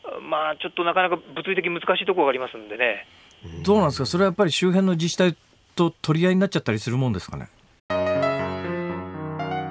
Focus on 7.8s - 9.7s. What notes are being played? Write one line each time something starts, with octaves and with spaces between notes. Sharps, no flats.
F#2 D#5
D#5
C#3
E5
F#2
F3
F#2
D#3
F#2 F5
F#5